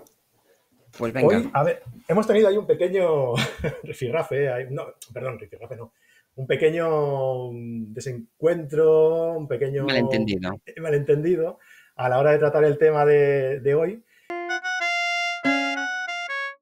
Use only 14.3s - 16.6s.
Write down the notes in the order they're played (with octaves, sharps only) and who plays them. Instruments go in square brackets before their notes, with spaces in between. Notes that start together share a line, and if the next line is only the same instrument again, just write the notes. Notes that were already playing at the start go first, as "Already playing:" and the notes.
Already playing: [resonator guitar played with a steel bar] F4
[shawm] F#5
F#5
F5
[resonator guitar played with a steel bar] C#4 [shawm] F5
[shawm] F#5
F5
C#5